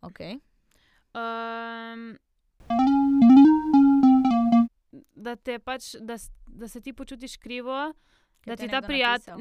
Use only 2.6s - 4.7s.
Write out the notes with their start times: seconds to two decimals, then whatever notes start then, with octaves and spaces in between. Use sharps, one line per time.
2.70 A#3
2.79 C4
2.87 C#4
3.22 A#3
3.30 C4
3.37 C#4
3.45 D#4
3.73 C#4
4.03 C4
4.25 C4
4.31 A#3
4.52 A#3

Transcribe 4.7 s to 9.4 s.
da, pač, da, da se ti počutiš krivo, da je ti, ta nekdo prijat, napisal.